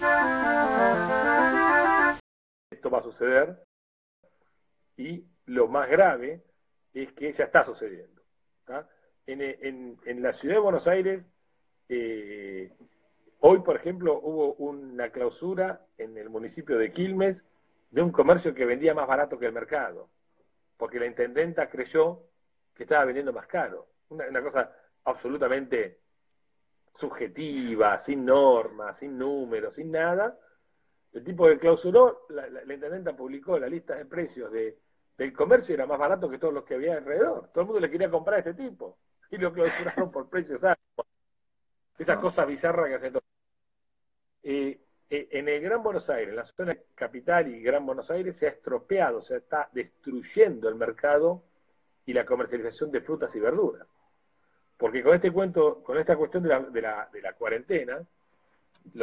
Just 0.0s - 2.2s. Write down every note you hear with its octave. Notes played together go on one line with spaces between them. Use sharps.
D4 F4
C4 E4
A#3 D4
A3 C4
G3 A#3
F3 A3
A3 C4
A#3 D4
C4 E4
E4 G4
D4 F4
E4 G4
D4 F4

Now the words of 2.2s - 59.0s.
esto va a suceder y lo más grave es que ya está sucediendo. En, en, la ciudad de Buenos Aires eh, Hoy, por ejemplo, hubo una clausura en el municipio de Quilmes de un comercio que vendía más barato que el mercado, porque la intendenta creyó que estaba vendiendo más caro. Una, cosa absolutamente subjetiva, sin normas, sin números, sin nada. El tipo que clausuró, la, intendenta publicó la lista de precios de, del comercio y era más barato que todos los que había alrededor. Todo el mundo le quería comprar a este tipo y lo clausuraron por precios altos. Esas cosas bizarras que hacen eh, eh, en el Gran Buenos Aires, en la zona capital y Gran Buenos Aires, se ha estropeado, se está destruyendo el mercado y la comercialización de frutas y verduras. Porque con este cuento, con esta cuestión de la, cuarentena,